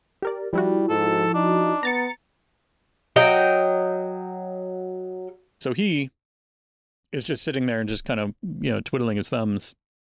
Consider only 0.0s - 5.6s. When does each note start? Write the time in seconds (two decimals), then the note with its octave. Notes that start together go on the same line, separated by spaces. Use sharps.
0.22 G4 A#4 D5
0.53 F3 G3 E4 F#4
0.90 G#2 A4
1.34 D4 D#4
1.83 B3 A#5 A6 C#7
3.16 F#3 D#5 G5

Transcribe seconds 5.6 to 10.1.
So he is just sitting there and just kind of you know twiddling his thumbs.